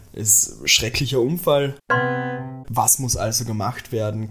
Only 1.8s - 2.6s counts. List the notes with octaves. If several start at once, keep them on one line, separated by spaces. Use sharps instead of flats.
C3 B3 B4 C6 G#6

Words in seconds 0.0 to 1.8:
Ist ein schrecklicher Unfall.